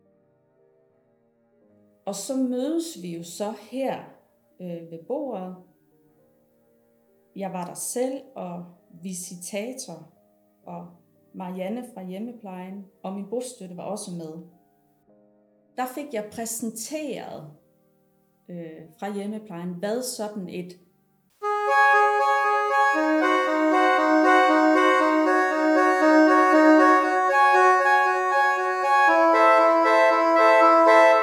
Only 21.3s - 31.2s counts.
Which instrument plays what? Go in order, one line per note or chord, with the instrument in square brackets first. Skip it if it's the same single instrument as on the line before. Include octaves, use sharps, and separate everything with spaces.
[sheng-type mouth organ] G#4
C#5 G#5
G#4
C#5 G#5
G#4
C#5 G#5
D#4
F#4 C5 F#5
D#4
F#4 C5 F#5
D#4
F#4 C5 F#5
D#4
F#4 C5 F#5
D#4
F#4 C#5
D#4
F#4 C#5
D#4
F#4 C#5
D#4
F#4 C#5
F#4
C#5 G#5
F#4
C#5
G#5
F#4
C#5 G#5
F#4
C#5 G#5
E4
A4 C5 E5
E4
A4 C5 E5
E4
A4 C5 E5
E4
A4 C5 E5